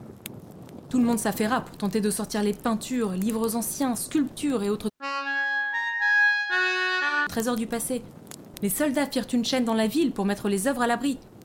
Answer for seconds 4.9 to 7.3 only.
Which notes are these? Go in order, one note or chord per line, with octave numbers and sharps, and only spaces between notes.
C#4
G#5
A#5
G#5
F#4
D4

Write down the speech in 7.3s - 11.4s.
trésors du passé. Les soldats firent une chaîne dans la ville pour mettre les œuvres à l'abri.